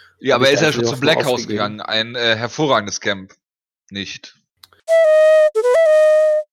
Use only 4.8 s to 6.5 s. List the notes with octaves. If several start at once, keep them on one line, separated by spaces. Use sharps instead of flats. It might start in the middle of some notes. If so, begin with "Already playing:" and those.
E5
D#5
A4
B4
E5
D#5